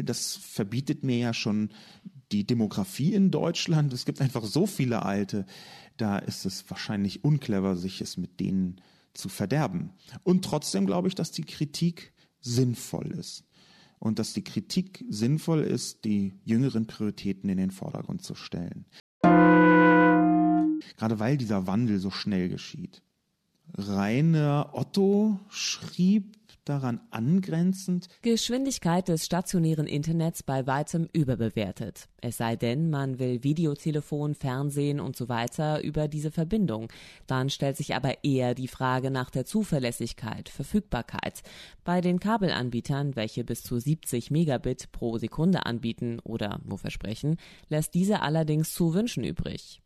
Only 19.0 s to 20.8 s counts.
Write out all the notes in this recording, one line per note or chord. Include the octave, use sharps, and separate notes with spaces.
F3 D#4 F4 B4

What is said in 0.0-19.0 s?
Das verbietet mir ja schon die Demografie in Deutschland. Es gibt einfach so viele Alte. Da ist es wahrscheinlich unclever, sich es mit denen zu verderben. Und trotzdem glaube ich, dass die Kritik sinnvoll ist. Und dass die Kritik sinnvoll ist, die jüngeren Prioritäten in den Vordergrund zu stellen.